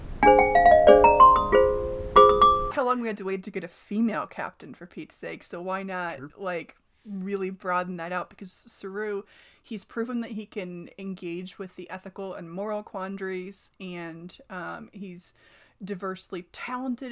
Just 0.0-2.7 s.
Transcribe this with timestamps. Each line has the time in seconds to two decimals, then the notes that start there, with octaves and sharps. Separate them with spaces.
0.23 D4 G#4 C5 G#5
0.39 G5
0.55 F5
0.65 F5
0.71 D#5
0.87 D4 G#4 C5 D5
1.04 A#5
1.20 C6
1.36 D#6
1.52 F4 G#4 C5
2.16 F4 G#4 C5 D6
2.29 D#6
2.42 D6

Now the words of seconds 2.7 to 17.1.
Yeah. how long we had to wait to get a female captain for Pete's sake. So why not like really broaden that out? Because Saru, he's proven that he can engage with the ethical and moral quandaries, and um, he's diversely talented